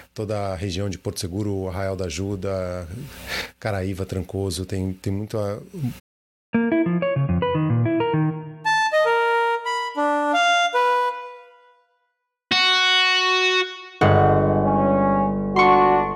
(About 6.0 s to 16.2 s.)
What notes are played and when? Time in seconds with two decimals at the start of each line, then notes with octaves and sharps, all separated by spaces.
6.54 A#3
6.72 E4
6.86 F3
7.02 C#5
7.16 C#3
7.29 F2
7.42 B4
7.55 D#3
7.70 A#2
7.85 E4
8.00 A#4
8.14 D#3
8.65 A5
8.93 D#5
9.06 A#4
9.65 B5
9.97 D4
10.33 F5
10.74 B4
12.52 F#4
14.01 G1 G#3 F#5
14.65 C#4
15.56 D4 F#4 C6 C#6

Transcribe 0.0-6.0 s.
toda a região de Porto Seguro, Arraial da Ajuda, Caraíva, Trancoso, tem, tem muita,